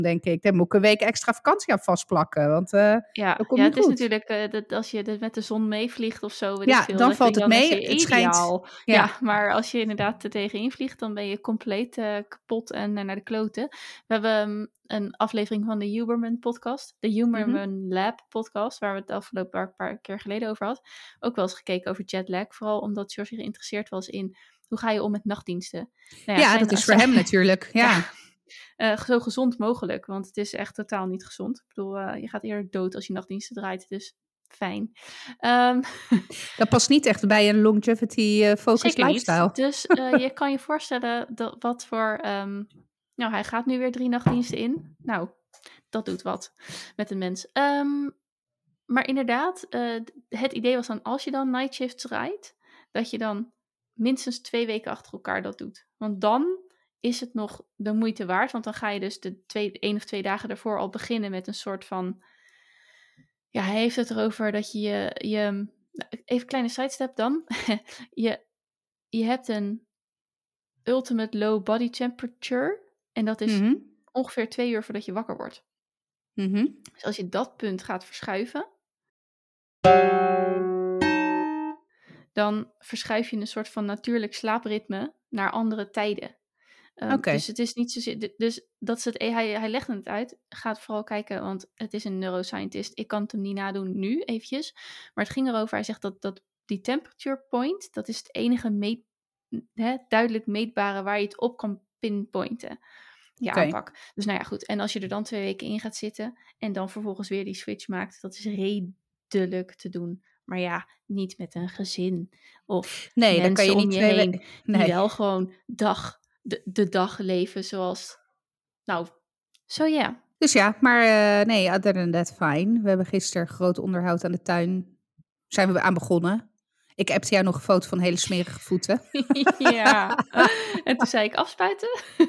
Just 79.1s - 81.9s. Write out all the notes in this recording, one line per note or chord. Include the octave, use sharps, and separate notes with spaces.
F#3 G3
D#4 A5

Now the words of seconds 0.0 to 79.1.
denk ik. Dan moet ik een week extra vakantie aan vastplakken. Want eh, Ja, ja het is natuurlijk eh, dat als je met de zon meevliegt of zo. Ja, veel, dan valt het dan mee. Het schijnt- ideaal. ja. Ja. maar als je inderdaad er tegenin vliegt, dan ben je compleet eh, kapot en naar de kloten. We hebben um, een aflevering van de Huberman podcast, de Huberman Mhm. Lab podcast, waar we het afgelopen paar, paar keer geleden over hadden. Ook wel eens gekeken over jetlag, vooral omdat George geïnteresseerd was in hoe ga je om met nachtdiensten. Nou ja, dat is voor hem natuurlijk. Ja. eh, zo gezond mogelijk, want het is echt totaal niet gezond. Ik bedoel, eh, je gaat eerder dood als je nachtdiensten draait, dus fijn. Ehm, Dat past niet echt bij een longevity eh zeker lifestyle. Dus je kan je voorstellen dat, wat voor... ehm, nou, hij gaat nu weer drie nachtdiensten in. Nou, dat doet wat met een mens. Ehm, maar inderdaad, het idee was dan als je dan night shifts rijdt, dat je dan minstens twee weken achter elkaar dat doet. Want dan is het nog de moeite waard. Want dan ga je dus de twee, één of twee dagen daarvoor al beginnen met een soort van. Ja, hij heeft het erover dat je je. je nou, even een kleine sidestep dan. je, je hebt een ultimate low body temperature. En dat is Mhm. ongeveer twee uur voordat je wakker wordt. Mhm. Dus als je dat punt gaat verschuiven,